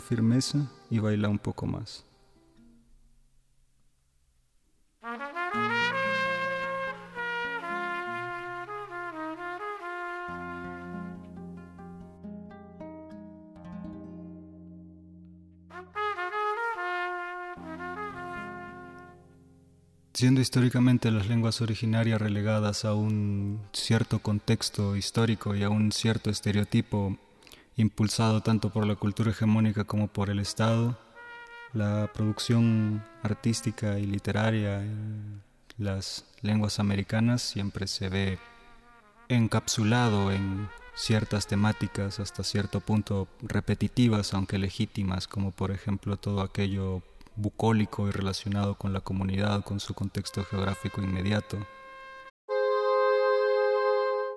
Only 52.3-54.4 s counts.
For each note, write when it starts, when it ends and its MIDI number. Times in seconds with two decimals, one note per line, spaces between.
52.50 54.33 68
52.50 54.33 72